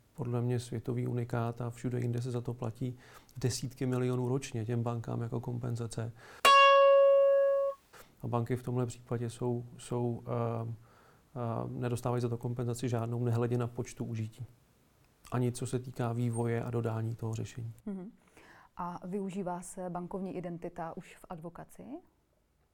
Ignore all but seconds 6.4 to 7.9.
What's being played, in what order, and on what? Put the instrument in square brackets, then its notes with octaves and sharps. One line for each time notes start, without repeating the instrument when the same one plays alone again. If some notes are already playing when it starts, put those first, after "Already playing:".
[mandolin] C#5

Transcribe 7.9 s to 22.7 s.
A banky v tomhle případě jsou, jsou uh, uh, nedostávají za to kompenzaci žádnou, nehledě na počtu užití. Ani co se týká vývoje a dodání toho řešení. Uh-huh. A využívá se bankovní identita už v advokaci?